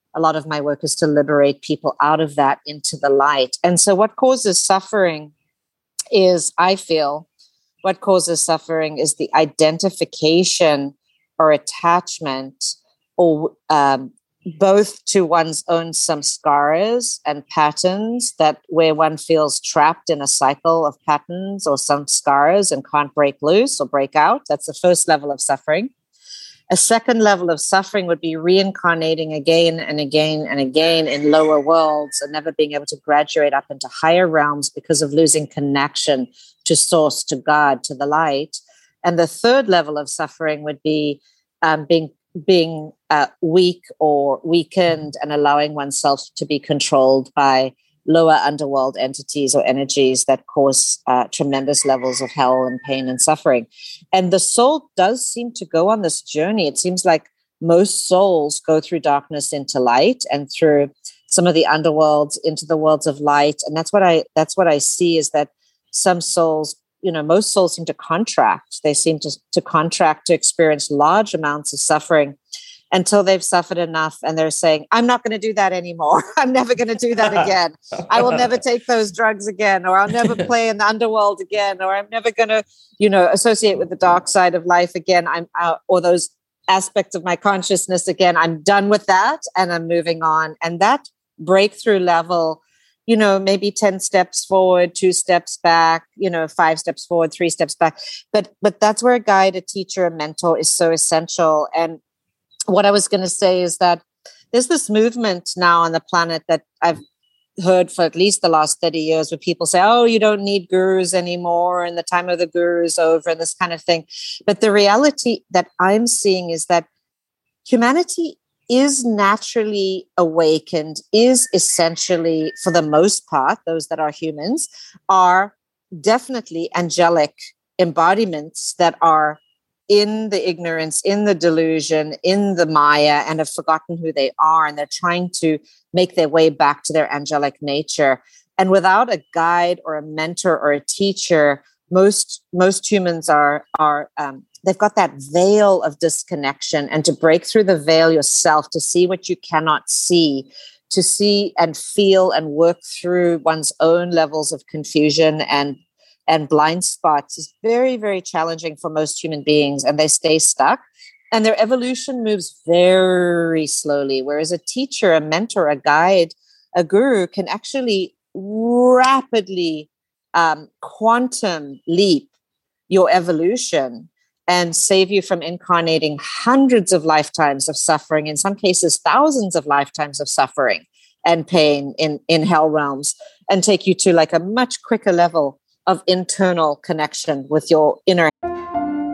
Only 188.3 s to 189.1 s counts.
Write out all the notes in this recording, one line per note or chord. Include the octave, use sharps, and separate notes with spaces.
F4 F5
D4 F5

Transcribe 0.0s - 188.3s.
a lot of my work is to liberate people out of that into the light and so what causes suffering is, I feel, what causes suffering is the identification or attachment or um, both to one's own samskaras and patterns that where one feels trapped in a cycle of patterns or samskaras and can't break loose or break out. That's the first level of suffering a second level of suffering would be reincarnating again and again and again in lower worlds and never being able to graduate up into higher realms because of losing connection to source, to God, to the light. And the third level of suffering would be um, being being uh, weak or weakened and allowing oneself to be controlled by lower underworld entities or energies that cause uh, tremendous levels of hell and pain and suffering. And the soul does seem to go on this journey. It seems like most souls go through darkness into light and through some of the underworlds into the worlds of light. And that's what I that's what I see is that some souls you know most souls seem to contract they seem to, to contract to experience large amounts of suffering until they've suffered enough and they're saying, I'm not going to do that anymore. I'm never going to do that again. I will never take those drugs again, or I'll never play in the underworld again, or I'm never going to, you know, associate with the dark side of life again. I'm out, or those aspects of my consciousness again. I'm done with that and I'm moving on. And that breakthrough level, you know, maybe 10 steps forward, two steps back, you know, five steps forward, three steps back. But but that's where a guide, a teacher, a mentor is so essential. And what I was going to say is that there's this movement now on the planet that I've heard for at least the last 30 years where people say, oh, you don't need gurus anymore, and the time of the guru is over, and this kind of thing. But the reality that I'm seeing is that humanity is naturally awakened, is essentially, for the most part, those that are humans, are definitely angelic embodiments that are in the ignorance, in the delusion, in the Maya, and have forgotten who they are. And they're trying to make their way back to their angelic nature. And without a guide or a mentor or a teacher, most most humans are are um, they've got that veil of disconnection and to break through the veil yourself to see what you cannot see to see and feel and work through one's own levels of confusion and and blind spots is very, very challenging for most human beings, and they stay stuck. And their evolution moves very slowly. Whereas a teacher, a mentor, a guide, a guru can actually rapidly um, quantum leap your evolution and save you from incarnating hundreds of lifetimes of suffering, in some cases, thousands of lifetimes of suffering and pain in, in hell realms, and take you to like a much quicker level of internal connection with your inner